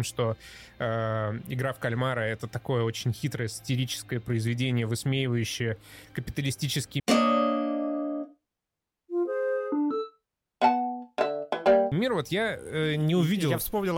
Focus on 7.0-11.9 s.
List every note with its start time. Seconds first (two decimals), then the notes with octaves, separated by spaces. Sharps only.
7.08 A#3 D4 C#5 D#5
9.10 F4
9.27 G#4 C5
9.72 D4
9.91 A4 E6
10.61 B3 F#5 A5
11.18 D3 E5
11.52 E3
11.66 G3 A#3 D5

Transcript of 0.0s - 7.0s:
что э, игра в кальмара это такое очень хитрое сатирическое произведение, высмеивающее капиталистический